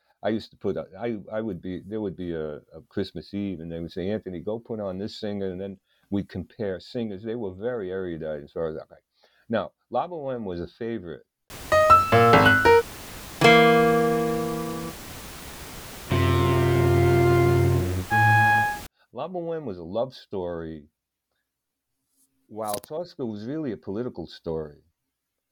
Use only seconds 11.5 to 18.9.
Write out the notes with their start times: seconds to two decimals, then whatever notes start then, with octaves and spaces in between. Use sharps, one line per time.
11.72 D#5
11.90 E6
12.12 A#2
12.33 G#1
12.45 F#6
12.65 A#4
13.41 E3 A#3
16.11 F#2 C3 F4
18.12 A2 G#5